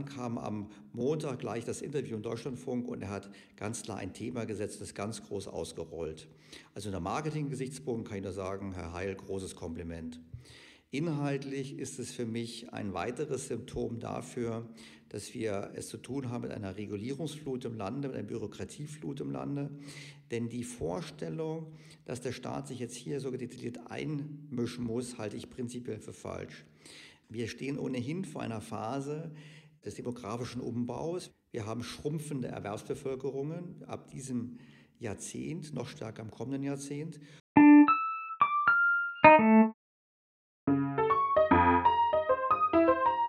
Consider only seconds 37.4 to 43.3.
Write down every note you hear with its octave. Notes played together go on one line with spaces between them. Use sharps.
D4
E6
D6
F6
D#4
A3
C#3
A4
C#6
D#5
F2
A#5
D#5
C5
D#6
E4
C5
A#5